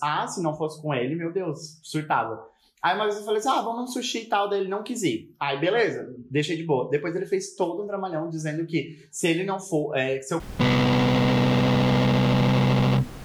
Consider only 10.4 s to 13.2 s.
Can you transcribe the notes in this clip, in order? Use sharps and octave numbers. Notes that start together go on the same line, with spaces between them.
C2 B3